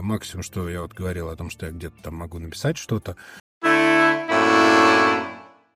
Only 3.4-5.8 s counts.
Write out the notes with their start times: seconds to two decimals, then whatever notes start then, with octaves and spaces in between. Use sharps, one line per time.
3.64 D3 A3 E4
4.30 F#2 A2 A#3 D4 E4